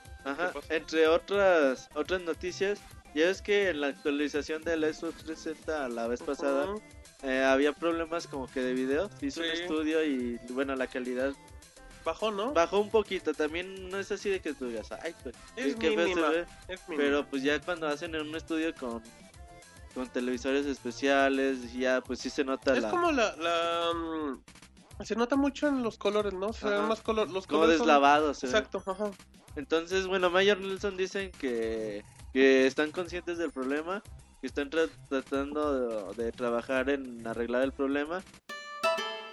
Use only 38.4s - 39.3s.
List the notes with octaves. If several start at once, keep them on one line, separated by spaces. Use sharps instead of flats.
D5
E5 A5 B5
G#4 A4 D6